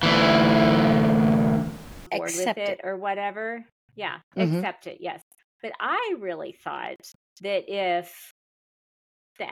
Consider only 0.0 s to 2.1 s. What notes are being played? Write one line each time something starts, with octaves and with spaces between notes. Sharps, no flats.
D2 E3